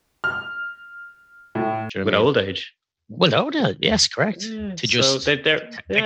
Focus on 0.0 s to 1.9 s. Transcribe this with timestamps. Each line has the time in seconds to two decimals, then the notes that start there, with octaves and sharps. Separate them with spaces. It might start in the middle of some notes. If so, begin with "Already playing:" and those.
0.24 F6
1.55 A2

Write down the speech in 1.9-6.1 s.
You know with I mean? old age. Well, old, uh, yes, correct. To just- so they, they're They yeah.